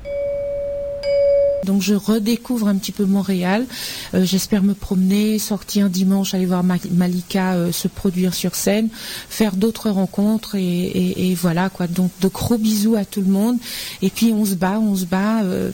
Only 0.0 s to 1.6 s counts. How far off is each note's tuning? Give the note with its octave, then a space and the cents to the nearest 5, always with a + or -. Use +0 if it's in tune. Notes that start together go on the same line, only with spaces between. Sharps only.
C#5 +40
C#5 +30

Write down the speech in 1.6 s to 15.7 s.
Donc je redécouvre un petit peu Montréal. J'espère me promener, sortir dimanche, aller voir Ma- Malika se produire sur scène, faire d'autres rencontres et, voilà quoi. Donc de gros bisous à tout le monde. Et puis on se bat, on se bat.